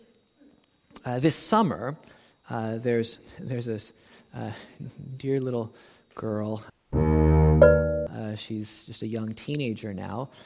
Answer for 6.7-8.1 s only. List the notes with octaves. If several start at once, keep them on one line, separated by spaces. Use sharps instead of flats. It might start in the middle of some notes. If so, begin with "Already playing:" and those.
D#2
B4 D5